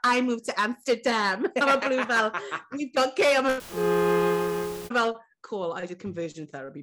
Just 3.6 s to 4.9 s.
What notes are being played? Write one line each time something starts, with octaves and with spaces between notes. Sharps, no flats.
F3 G#4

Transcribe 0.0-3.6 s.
I moved to Amsterdam. A mae Blue fel, we've got gay. A mae